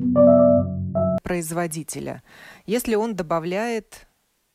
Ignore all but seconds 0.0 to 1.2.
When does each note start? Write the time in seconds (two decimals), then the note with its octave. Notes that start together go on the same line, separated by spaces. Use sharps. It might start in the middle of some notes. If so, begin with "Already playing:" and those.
Already playing: C#3 F#3 B3
0.16 C#3 F#3 B3 D5
0.27 E5
0.38 D5
0.56 F#2 C#3 F#3
0.95 C#3 F#3 E5